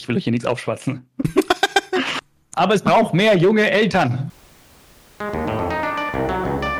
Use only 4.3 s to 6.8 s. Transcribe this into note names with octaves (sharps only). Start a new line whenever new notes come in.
G#3
D#2
A2
F2
D#4
D4
D5
C2
F#3
C#2
D5